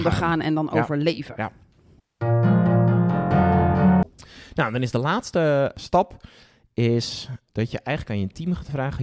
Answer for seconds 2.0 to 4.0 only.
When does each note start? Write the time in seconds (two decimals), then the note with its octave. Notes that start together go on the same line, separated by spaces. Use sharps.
2.21 A#2
2.43 F3 G#3
2.66 A#2
2.87 F3 G#3
3.09 F1
3.31 F2 D3 F#3
3.52 F1
3.75 F2 D3 F#3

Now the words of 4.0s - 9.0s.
Nou, dan is de laatste stap is dat je eigenlijk aan je team gaat vragen...